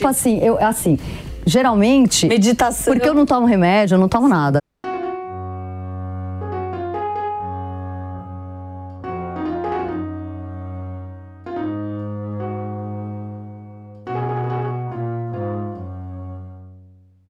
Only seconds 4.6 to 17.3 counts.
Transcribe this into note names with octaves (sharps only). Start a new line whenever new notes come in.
F#4
F4
F#4
F#2
G#4
F#4
F4
G#4
G#4
F#2
F#2
F2 F#4
D#4
F4
G#4
F#4
F4
F#2 D#4
F4
G#2 D#4
F#4
B2 F#4
G#4
F#4
G#4
F#4
G#4
F#4
G#4
F#4
A#2 F4
G#2 F4
F#2